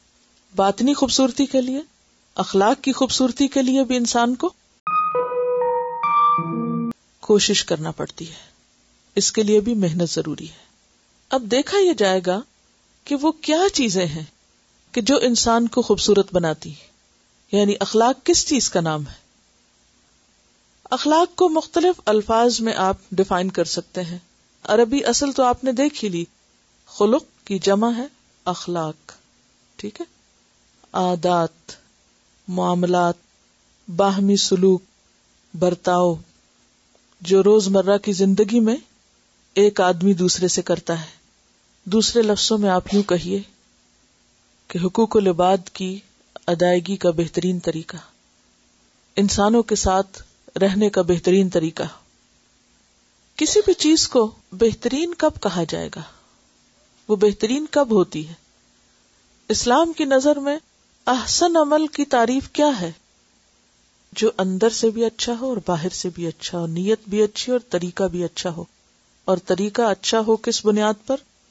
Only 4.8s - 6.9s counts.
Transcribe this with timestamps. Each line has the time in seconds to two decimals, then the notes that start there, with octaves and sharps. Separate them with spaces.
4.87 D#6
5.15 B4
5.61 A#5
6.03 D6
6.38 E3
6.53 A#3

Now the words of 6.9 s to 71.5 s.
کوشش کرنا پڑتی ہے۔ اس کے لیے بھی محنت ضروری ہے۔ اب دیکھا یہ جائے گا کہ وہ کیا چیزیں ہیں کہ جو انسان کو خوبصورت بناتی یعنی اخلاق کس چیز کا نام ہے؟ اخلاق کو مختلف الفاظ میں آپ ڈیفائن کر سکتے ہیں۔ عربی اصل تو آپ نے دیکھ ہی لی۔ خلق کی جمع ہے اخلاق۔ ٹھیک ہے؟ عادات، معاملات، باہمی سلوک، برتاؤ، جو روز مرہ کی زندگی میں ایک آدمی دوسرے سے کرتا ہے۔ دوسرے لفظوں میں آپ یوں کہیے کہ حقوق و لباد کی ادائیگی کا بہترین طریقہ۔ انسانوں کے ساتھ رہنے کا بہترین طریقہ۔ کسی بھی چیز کو بہترین کب کہا جائے گا؟ وہ بہترین کب ہوتی ہے؟ اسلام کی نظر میں احسن عمل کی تعریف کیا ہے؟ جو اندر سے بھی اچھا ہو اور باہر سے بھی اچھا ہو، نیت بھی اچھی اور طریقہ بھی اچھا ہو۔ اور طریقہ اچھا ہو کس بنیاد پر؟